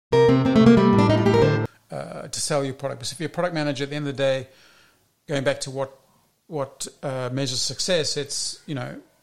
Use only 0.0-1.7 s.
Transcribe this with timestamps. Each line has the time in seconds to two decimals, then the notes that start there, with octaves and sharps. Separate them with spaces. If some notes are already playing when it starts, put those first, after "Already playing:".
0.12 C3 A#4
0.29 C3 C4
0.45 C3 C4
0.56 A3
0.61 C3
0.66 A#3
0.77 G3 A3
0.93 A2
0.99 D4
1.09 G3 D#4
1.18 F4
1.25 A2 G4
1.34 A#4
1.42 D3 C5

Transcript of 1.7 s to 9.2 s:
uh, to sell your product? Because if you're a product manager, at the end of the day, going back to what what uh, measures success, it's you know,